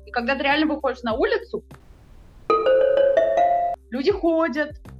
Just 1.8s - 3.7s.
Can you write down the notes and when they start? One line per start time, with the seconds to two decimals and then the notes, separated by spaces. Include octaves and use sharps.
2.50 A4
2.66 C5
2.81 C#5
2.97 C#5
3.17 E5
3.37 F5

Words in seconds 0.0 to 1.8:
И когда ты реально выходишь на улицу,